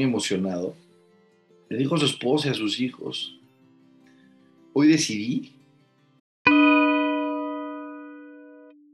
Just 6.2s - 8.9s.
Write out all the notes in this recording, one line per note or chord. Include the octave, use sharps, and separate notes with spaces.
D4 B4 D#5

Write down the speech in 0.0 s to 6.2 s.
emocionado. Le dijo a su esposa y a sus hijos, hoy decidí